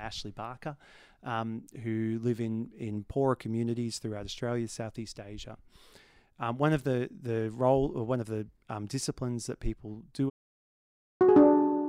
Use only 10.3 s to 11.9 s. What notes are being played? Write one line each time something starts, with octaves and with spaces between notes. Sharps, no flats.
F#4
G#4
D4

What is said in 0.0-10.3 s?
Ashley Barker, um, who live in, in poorer communities throughout Australia, Southeast Asia. Um, one of the, the role or one of the um, disciplines that people do